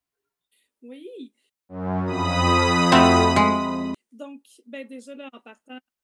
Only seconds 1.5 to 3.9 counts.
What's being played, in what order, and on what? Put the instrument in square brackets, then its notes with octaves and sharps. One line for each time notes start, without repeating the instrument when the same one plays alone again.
[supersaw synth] F#2
F2 B5 D#6
[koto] A3 C4 F#4
G#3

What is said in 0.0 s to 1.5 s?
Oui,